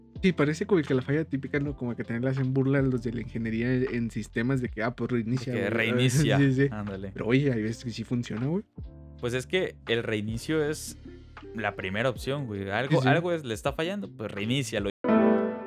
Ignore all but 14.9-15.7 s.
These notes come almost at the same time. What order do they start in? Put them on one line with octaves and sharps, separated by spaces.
B3 A3 A4 G3